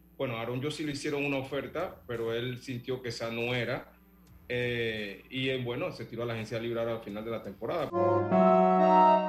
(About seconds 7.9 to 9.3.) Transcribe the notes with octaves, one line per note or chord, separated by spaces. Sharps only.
G#2 F#3 F4
F#3 E5
D#4 E5 A#5